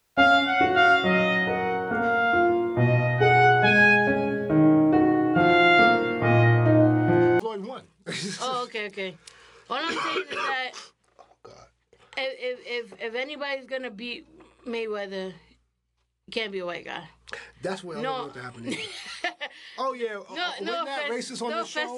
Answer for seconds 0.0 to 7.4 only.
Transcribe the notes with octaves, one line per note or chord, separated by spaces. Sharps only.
C#4 F5
F#5
F#4
F5
F#3 D#5
A#4 F#5
A#3 F5
F4
B2 D#5
G#4 F#5
G#3 G#5
C#4
D#3
F#4
F3 F5
A#3
A#2 D#5
D#4
F#5
F3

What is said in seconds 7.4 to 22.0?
Floyd won. Oh, okay, okay. All I'm saying is that oh, God. if if if, if anybody's gonna beat Mayweather, it can't be a white guy. That's what I No. don't want to happen. oh yeah, no, uh, uh, No- we're no not offense- racist on no this show.